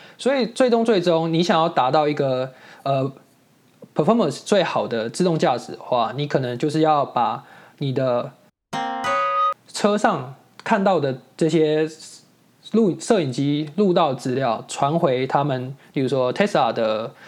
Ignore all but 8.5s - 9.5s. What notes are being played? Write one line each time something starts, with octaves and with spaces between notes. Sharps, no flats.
A#3 C4
B4 C#5 D#6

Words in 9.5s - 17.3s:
车上看到的这些。录摄影机录到资料传回他们，比如说 Tesla 的